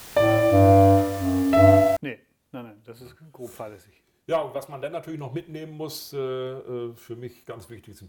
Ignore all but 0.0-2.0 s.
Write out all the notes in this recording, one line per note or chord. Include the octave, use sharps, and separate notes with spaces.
A2 D5
G2
F#2
G2 E5